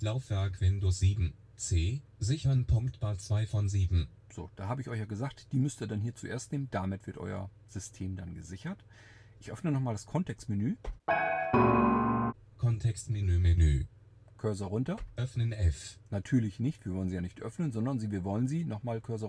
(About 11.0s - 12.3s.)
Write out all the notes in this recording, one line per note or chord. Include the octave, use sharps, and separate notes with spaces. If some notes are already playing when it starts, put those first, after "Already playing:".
E5 F#5 G6 G#6 D#7
C#2 A#2 F#4 B5 C#6 D#7